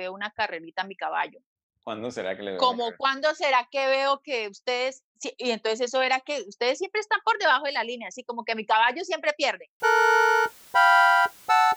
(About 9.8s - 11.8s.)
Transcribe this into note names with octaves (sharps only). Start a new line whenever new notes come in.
A4 A#4 F#6
F5 G5 B5
F#5 A5 E6